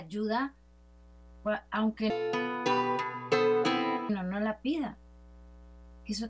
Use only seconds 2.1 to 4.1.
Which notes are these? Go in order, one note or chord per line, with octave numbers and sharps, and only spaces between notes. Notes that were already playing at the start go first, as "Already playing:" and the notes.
Already playing: B2 F4 A4
B3
B2 G4 B4
B2
B3 A4 C5
B3 C4 E4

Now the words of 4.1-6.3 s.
no nos la pida. Eso